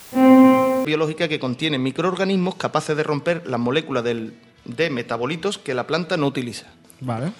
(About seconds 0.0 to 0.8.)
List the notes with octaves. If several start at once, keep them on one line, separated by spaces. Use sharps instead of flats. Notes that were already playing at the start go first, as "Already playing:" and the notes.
C4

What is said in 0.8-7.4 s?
biológica que contiene microorganismos capaces de romper las moléculas del- de metabolitos que la planta no utiliza. Vale.